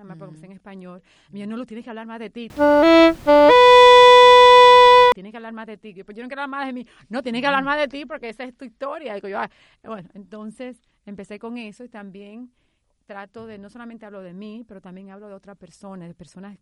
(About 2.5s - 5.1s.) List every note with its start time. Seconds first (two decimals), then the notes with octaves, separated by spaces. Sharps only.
2.59 D4
2.83 E4
3.28 D4
3.50 B4